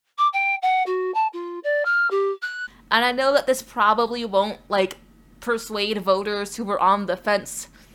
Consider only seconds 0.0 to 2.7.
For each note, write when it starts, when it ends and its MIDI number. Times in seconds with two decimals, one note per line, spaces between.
0.18 0.27 86
0.33 0.55 79
0.62 0.82 78
0.86 1.13 66
1.14 1.27 81
1.33 1.59 65
1.63 1.83 74
1.85 2.09 89
2.10 2.31 67
2.42 2.65 90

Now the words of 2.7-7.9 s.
and i know that this probably won't like persuade voters who were on the fence